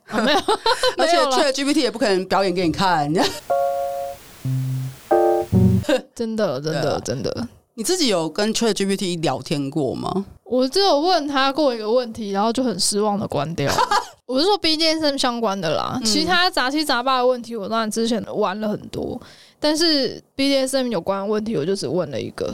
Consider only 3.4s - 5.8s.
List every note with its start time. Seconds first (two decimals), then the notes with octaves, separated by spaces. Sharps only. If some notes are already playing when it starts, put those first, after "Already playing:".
3.50 C#5 F5
4.45 C3
5.11 F4 A4 D5 D#5 G5
5.52 F#2 A#2 F#3 G3